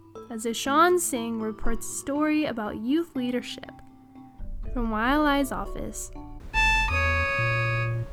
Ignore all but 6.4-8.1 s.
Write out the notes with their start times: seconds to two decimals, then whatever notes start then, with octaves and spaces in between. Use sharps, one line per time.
6.54 F1 A5
6.90 E2 C#5 D#6
7.38 A#2